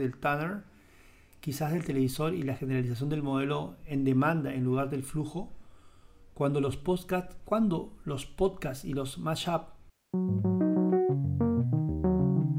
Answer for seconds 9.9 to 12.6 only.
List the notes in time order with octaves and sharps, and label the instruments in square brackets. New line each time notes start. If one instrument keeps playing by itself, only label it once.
[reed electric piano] F#3
G#2
F#3
D#4
F#3
F#4
C#3
F#2
A#3
B2
D#3
D#2
F#3
C#3
D#3